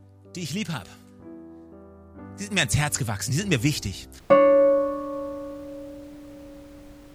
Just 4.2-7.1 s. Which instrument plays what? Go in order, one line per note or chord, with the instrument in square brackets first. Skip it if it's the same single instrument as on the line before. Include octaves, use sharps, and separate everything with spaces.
[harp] D4 C#5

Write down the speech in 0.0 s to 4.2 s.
die ich lieb habe. Die sind mir ans Herz gewachsen, die sind mir wichtig.